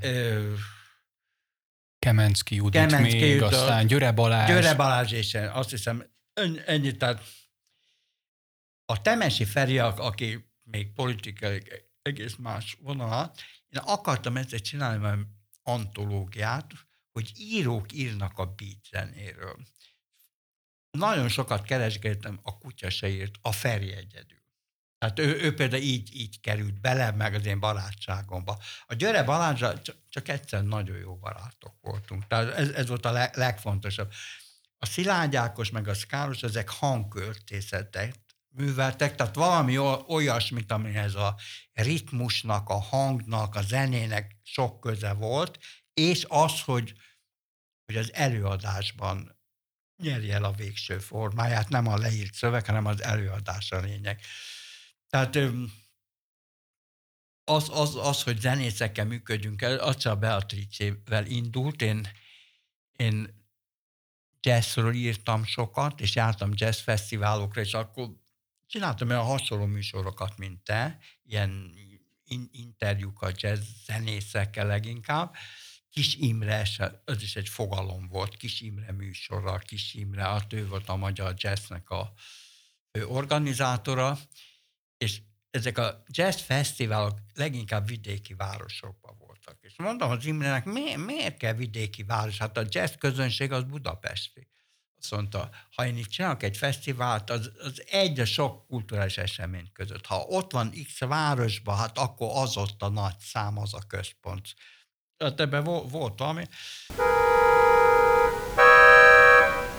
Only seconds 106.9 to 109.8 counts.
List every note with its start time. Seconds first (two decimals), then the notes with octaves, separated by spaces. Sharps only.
106.99 G#4 A#4 B4
108.58 B4 C#5 D#5 G5 C#6 E6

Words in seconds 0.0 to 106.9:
Ö, Kemenszki Judit Kemenszki még, Judit, aztán Györe Balázs. Györe Balázs, és azt hiszem ennyi, tehát a Temesi Feri, aki még politikai egész más vonalat, én akartam ezzel csinálni valami antológiát, hogy írók írnak a beat zenéről. Nagyon sokat keresgéltem, a kutya se írt, a Feri egyedül. Tehát ő, ő például így, így került bele, meg az én barátságomba. A Györe Balázsra csak, egyszer nagyon jó barátok voltunk. Tehát ez, ez volt a leg, legfontosabb. A szilágyákos, meg a szkálos, ezek hangköltészetek, műveltek, tehát valami olyasmit, amihez a ritmusnak, a hangnak, a zenének sok köze volt, és az, hogy, hogy az előadásban nyerje el a végső formáját, nem a leírt szöveg, hanem az előadás a lényeg. Tehát az, az, az hogy zenészekkel működjünk el, az csak Beatrice-vel indult. Én, én jazzről írtam sokat, és jártam jazz fesztiválokra, és akkor csináltam olyan hasonló műsorokat, mint te, ilyen interjúkat jazz zenészekkel leginkább. Kis Imre, ez is egy fogalom volt, Kis Imre műsorra, Kis Imre, hát ő volt a magyar jazznek a organizátora, és ezek a jazz fesztiválok leginkább vidéki városokban voltak. És mondom az Imrenek, miért, miért kell vidéki város? Hát a jazz közönség az budapesti. Azt mondta, ha én itt csinálok egy fesztivált, az, az egy a sok kulturális esemény között. Ha ott van X városban, hát akkor az ott a nagy szám, az a központ. Hát ebben volt valami.